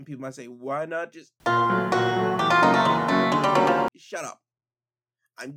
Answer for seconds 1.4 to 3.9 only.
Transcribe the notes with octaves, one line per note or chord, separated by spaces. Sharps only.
A#2 F4
F#3 A3
A#2 F#4
F#3 A3
E2 G4
F4
C#3 F#3 A#3 D#4
A3
E2 G#3
C#3 F#3 A3 A#3
D3 G#3
G3
F#3 G3 A#3 C#4
F3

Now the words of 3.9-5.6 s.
shut up? I'm